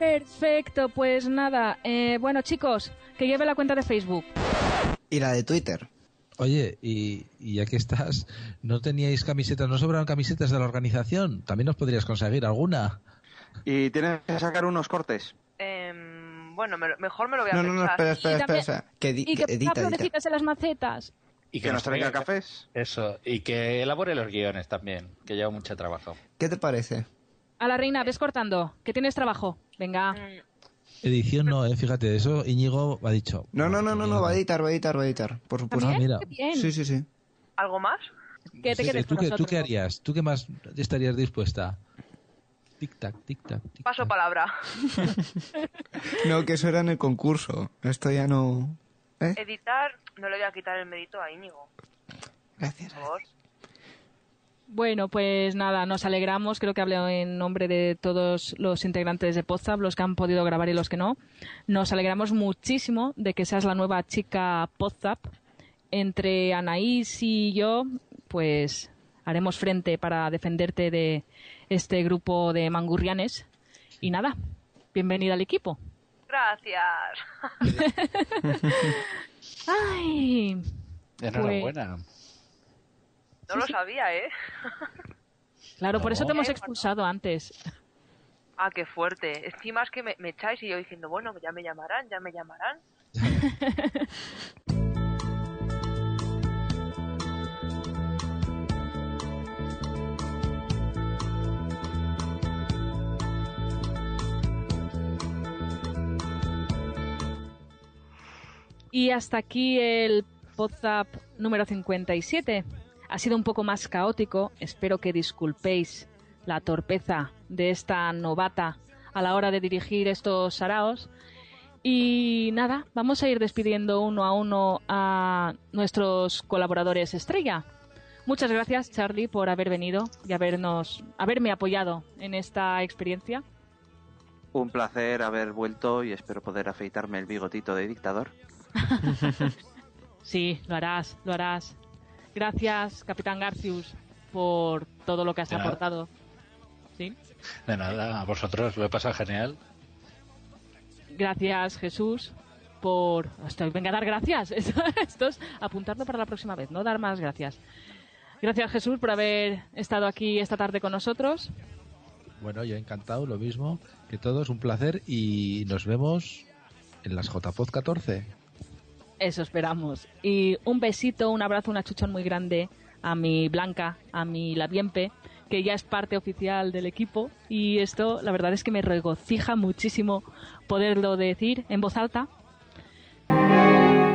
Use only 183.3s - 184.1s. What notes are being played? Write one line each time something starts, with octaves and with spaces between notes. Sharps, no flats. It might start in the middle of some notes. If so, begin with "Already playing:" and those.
Already playing: D#3 G3 C4
F#4 G#4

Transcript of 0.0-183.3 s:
Perfecto, pues nada. eh, bueno, chicos, que lleve la cuenta de Facebook. Y la de Twitter. Oye, y, y ya que estás, ¿no teníais camisetas, no sobraron camisetas de la organización? También nos podrías conseguir alguna. Y tienes que sacar unos cortes. Em, bueno, me lo- mejor me lo voy a No, no, no, pensar. espera, espera, Y espera. Que, di- Y que que ponga edita, edita. florecitas en las macetas. Y Que nos traiga cafés. Eso, y que elabore los guiones también, que lleva mucho trabajo. ¿Qué te parece? A la reina, ves cortando, que tienes trabajo. Venga. Edición no, eh, fíjate, eso Íñigo ha dicho. No, no, no, no, no, va a editar, va a editar, va a editar. Por supuesto. Ah, mira. Qué bien. Sí, sí, sí. ¿Algo más? Que te Sí, quedes ¿tú, con qué, ¿Tú qué harías? ¿Tú qué más estarías dispuesta? Tic-tac, tic-tac, tic Paso palabra. No, que eso era en el concurso. Esto ya no. ¿Eh? Editar, no le voy a quitar el mérito a Íñigo. Gracias. Por favor. Bueno, pues nada, nos alegramos. Creo que hablo en nombre de todos los integrantes de Podzap, los que han podido grabar y los que no. Nos alegramos muchísimo de que seas la nueva chica Podzap. Entre Anaís y yo, pues haremos frente para defenderte de este grupo de mangurrianes. Y nada, bienvenida al equipo. Gracias. Ay, Enhorabuena. No lo sabía, ¿eh? claro, por No. eso te hemos expulsado antes. Ah, qué fuerte. Encima es que me, me echáis y yo diciendo, bueno, ya me llamarán, ya me llamarán. Y hasta aquí el WhatsApp número 57. Ha sido un poco más caótico. Espero que disculpéis la torpeza de esta novata a la hora de dirigir estos saraos. Y nada, vamos a ir despidiendo uno a uno a nuestros colaboradores estrella. Muchas gracias, Charlie, por haber venido y habernos, haberme apoyado en esta experiencia. Un placer haber vuelto y espero poder afeitarme el bigotito de dictador. Sí, lo harás, lo harás. Gracias, Capitán Garcius, por todo lo que has De nada. aportado. ¿Sí? De nada, a vosotros lo he pasado genial. Gracias, Jesús, por... Esto, venga a dar gracias. Esto, esto es apuntarlo para la próxima vez, no dar más gracias. Gracias, Jesús, por haber estado aquí esta tarde con nosotros. Bueno, yo encantado, lo mismo que todos, un placer y nos vemos en las JPod 14. Eso esperamos. Y un besito, un abrazo, un achuchón muy grande a mi Blanca, a mi Labiempe, que ya es parte oficial del equipo. Y esto, la verdad es que me regocija muchísimo poderlo decir en voz alta.